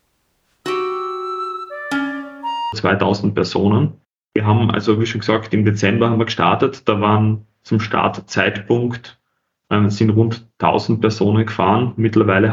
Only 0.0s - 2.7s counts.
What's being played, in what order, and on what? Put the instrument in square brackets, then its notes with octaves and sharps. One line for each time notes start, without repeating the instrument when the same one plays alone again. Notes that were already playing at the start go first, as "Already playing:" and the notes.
[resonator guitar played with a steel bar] F#4 G4 [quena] E6
[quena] D5
[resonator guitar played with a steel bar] C#4
[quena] A#5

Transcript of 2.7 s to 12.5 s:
2000 Personen. Wir haben also, wie schon gesagt, im Dezember haben wir gestartet. Da waren zum Startzeitpunkt äh, sind rund 1000 Personen gefahren. Mittlerweile